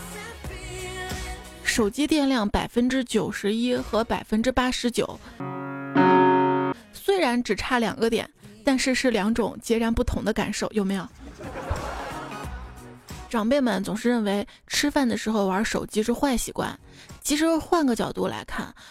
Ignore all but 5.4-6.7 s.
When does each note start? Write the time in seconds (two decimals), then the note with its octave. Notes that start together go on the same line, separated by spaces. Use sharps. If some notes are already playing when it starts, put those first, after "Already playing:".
Already playing: C#3 F#3
5.95 C#3 F#3